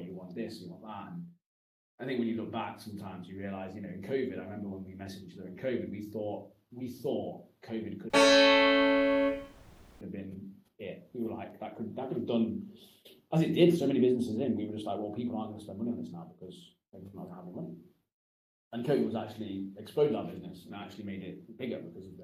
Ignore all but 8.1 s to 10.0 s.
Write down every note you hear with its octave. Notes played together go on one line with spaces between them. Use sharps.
A3 C#4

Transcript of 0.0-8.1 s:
You want this. You want that. And I think when you look back, sometimes you realise, you know, in COVID. I remember when we messaged each other in COVID, we thought we thought COVID could